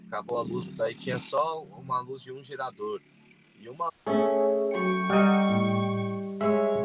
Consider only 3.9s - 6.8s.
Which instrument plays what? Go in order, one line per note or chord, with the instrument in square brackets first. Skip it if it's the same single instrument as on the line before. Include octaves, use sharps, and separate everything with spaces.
[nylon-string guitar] A3 C#4 [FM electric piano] G#4 C#5 E5
[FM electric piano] F#3 C#7 [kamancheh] G5 C#6
[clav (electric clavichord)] G3 D#5 [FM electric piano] F#5 A#5
[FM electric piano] A2
[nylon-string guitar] G#3 [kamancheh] C#5 [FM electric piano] E5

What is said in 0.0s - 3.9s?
acabou a luz, daí tinha só uma luz de um gerador e uma